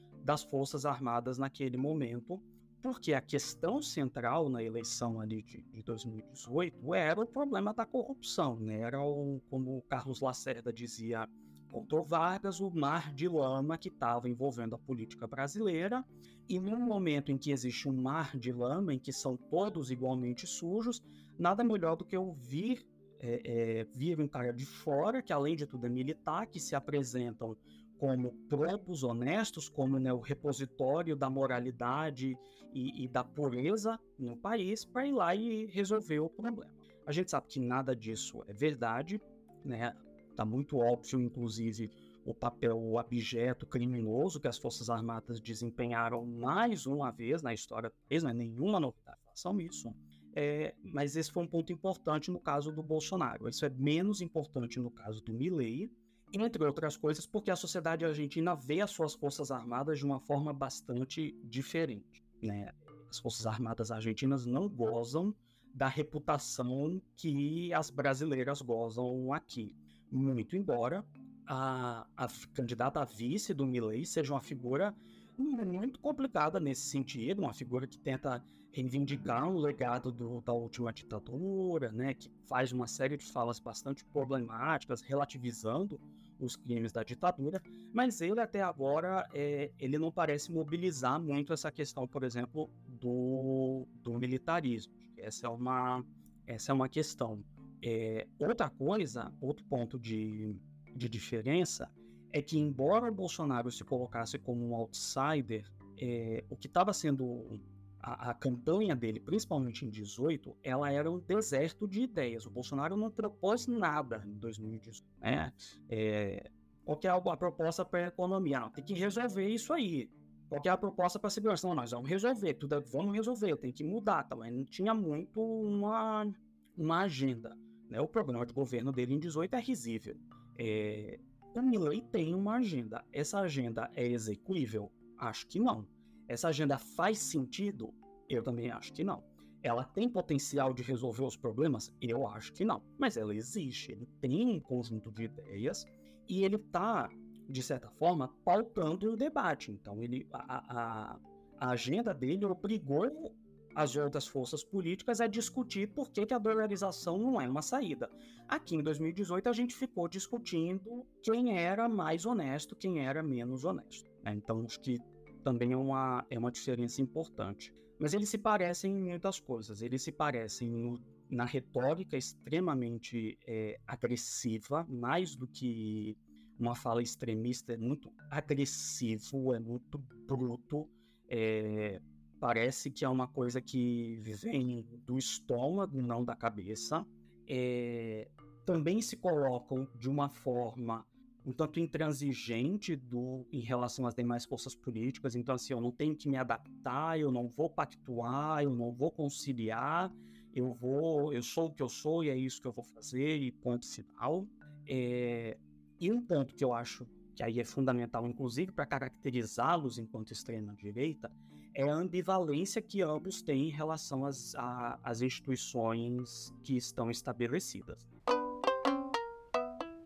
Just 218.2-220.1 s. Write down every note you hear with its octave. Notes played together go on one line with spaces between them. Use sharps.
B3 D4 B4
G4 C5
C4 C#4
A#4
B3 E5
E4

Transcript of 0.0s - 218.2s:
das forças armadas naquele momento porque a questão central na eleição ali de, de 2018 era o problema da corrupção, né? Era o, como o Carlos Lacerda dizia, Pontor Vargas, o mar de lama que estava envolvendo a política brasileira. E no momento em que existe um mar de lama, em que são todos igualmente sujos, nada melhor do que ouvir é, é, vir um cara de fora, que além de tudo é militar, que se apresentam como próprios honestos, como né, o repositório da moralidade e, e da pureza no país, para ir lá e resolver o problema. A gente sabe que nada disso é verdade, né? Está muito óbvio, inclusive, o papel abjeto criminoso que as Forças Armadas desempenharam mais uma vez na história não é nenhuma novidade façam isso. É, mas esse foi um ponto importante no caso do Bolsonaro. Isso é menos importante no caso do Milley, entre outras coisas, porque a sociedade argentina vê as suas forças armadas de uma forma bastante diferente. Né? As forças armadas argentinas não gozam da reputação que as brasileiras gozam aqui. Muito embora a, a candidata a vice do Milley seja uma figura muito complicada nesse sentido, uma figura que tenta reivindicar o legado do, da última ditadura, né, que faz uma série de falas bastante problemáticas, relativizando os crimes da ditadura, mas ele até agora é, ele não parece mobilizar muito essa questão, por exemplo, do, do militarismo. Essa é uma, essa é uma questão. É, outra coisa, outro ponto de, de diferença é que, embora o Bolsonaro se colocasse como um outsider, é, o que estava sendo a, a, campanha dele, principalmente em 18, ela era um deserto de ideias. O Bolsonaro não propôs nada em 2018. Né? É, qual é a, proposta para a economia? Não, tem que resolver isso aí. Qual é a proposta para a segurança? Não, nós vamos resolver, tudo, vamos resolver, tem que mudar. Tá? Mas não tinha muito uma, uma agenda. Né? O programa de governo dele em 18 é risível. É, o Milley tem uma agenda. Essa agenda é execuível? Acho que não. Essa agenda faz sentido? Eu também acho que não. Ela tem potencial de resolver os problemas? Eu acho que não. Mas ela existe. Ele tem um conjunto de ideias e ele está, de certa forma, pautando o debate. Então, ele, a, a, a agenda dele obrigou as outras forças políticas é discutir por que, que a dolarização não é uma saída. Aqui em 2018 a gente ficou discutindo quem era mais honesto, quem era menos honesto. Né? Então acho que também é uma, é uma diferença importante. Mas eles se parecem em muitas coisas. Eles se parecem no, na retórica extremamente é, agressiva, mais do que uma fala extremista, é muito agressivo, é muito bruto. É, Parece que é uma coisa que vem do estômago, não da cabeça. É, também se colocam de uma forma um tanto intransigente do, em relação às demais forças políticas. Então, assim, eu não tenho que me adaptar, eu não vou pactuar, eu não vou conciliar, eu vou, eu sou o que eu sou e é isso que eu vou fazer e ponto final. É, e um ponto que eu acho que aí é fundamental, inclusive, para caracterizá-los enquanto extrema-direita, é a ambivalência que ambos têm em relação às, às instituições que estão estabelecidas.